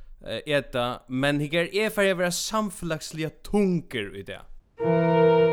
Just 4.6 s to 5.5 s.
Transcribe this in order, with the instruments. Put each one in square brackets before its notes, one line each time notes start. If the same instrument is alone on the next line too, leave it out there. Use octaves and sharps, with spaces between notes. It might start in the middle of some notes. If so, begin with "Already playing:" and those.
[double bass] E3 [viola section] A#4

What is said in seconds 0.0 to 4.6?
eh, eta men higar är för att vara samfällagsliga tunker i det.